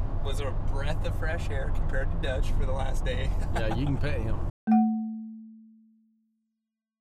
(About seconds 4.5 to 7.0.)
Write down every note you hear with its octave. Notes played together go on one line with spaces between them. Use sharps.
A3 F#5